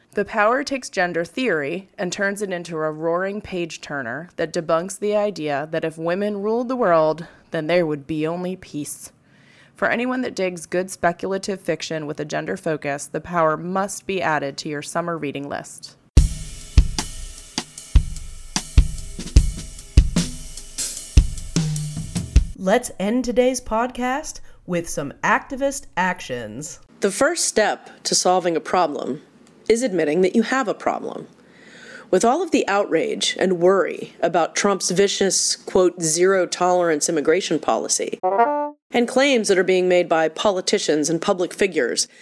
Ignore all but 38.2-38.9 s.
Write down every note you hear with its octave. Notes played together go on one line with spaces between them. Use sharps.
F#3
G3
A#3
D4